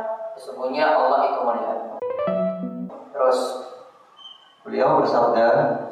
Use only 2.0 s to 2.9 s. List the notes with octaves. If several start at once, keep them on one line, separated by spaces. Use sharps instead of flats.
B4
C5
D5
F#3 E5
B3